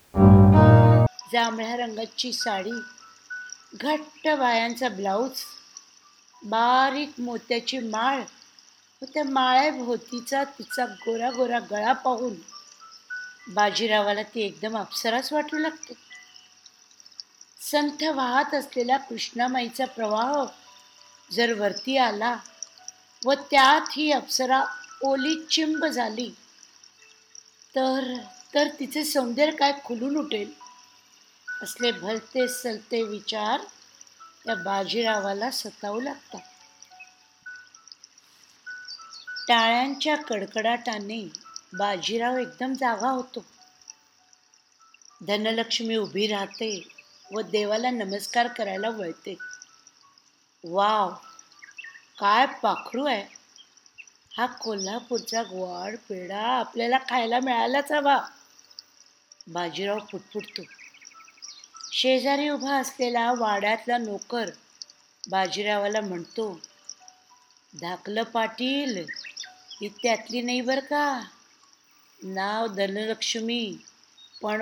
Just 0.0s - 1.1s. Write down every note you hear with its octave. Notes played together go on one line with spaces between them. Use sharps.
A1 G2
A#2 D#4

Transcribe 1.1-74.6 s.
जांभळ्या रंगाची साडी घट्ट वायांचा ब्लाऊज बारीक मोत्याची माळ व त्या माळ्याभोवतीचा तिचा गोरा गोरा गळा पाहून बाजीरावाला ती एकदम अप्सराच वाटू लागते. संथ वाहत असलेला कृष्णामाईचा प्रवाह जर वरती आला व त्यात ही अप्सरा ओली चिंब झाली तर तर तिचे सौंदर्य काय खुलून उठेल? असले भलते सलते विचार त्या बाजीरावाला सतावू लागतात. टाळ्यांच्या कडकडाटाने बाजीराव एकदम जागा होतो. धनलक्ष्मी उभी राहते. व देवाला नमस्कार करायला वळते. वाव काय पाखरू आहे. हा कोल्हापूरचा गोड पेढा आपल्याला खायला मिळालाच हवा. बाजीराव फुटफुटतो शेजारी उभा असलेला वाड्यातला नोकर बाजीरावाला म्हणतो धाकलं पाटील ही त्यातली नाही बरं का? नाव धनलक्ष्मी पण